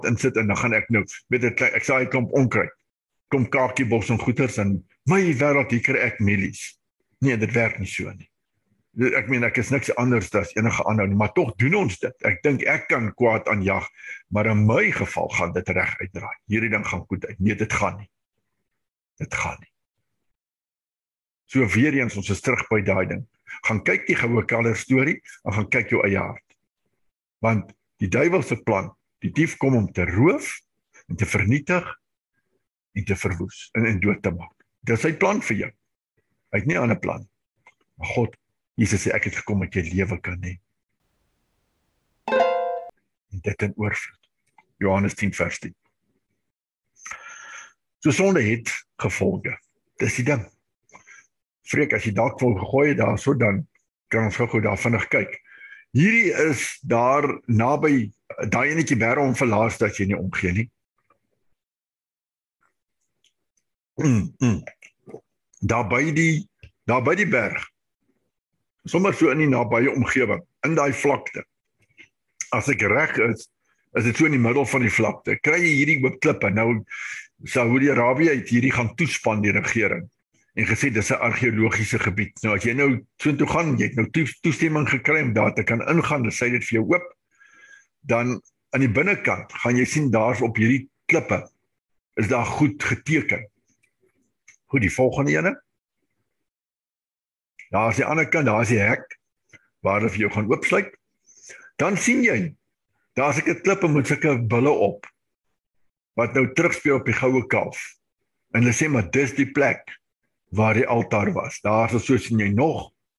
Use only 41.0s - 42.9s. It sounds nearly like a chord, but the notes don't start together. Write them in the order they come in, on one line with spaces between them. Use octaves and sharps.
A5 C5 B4 F5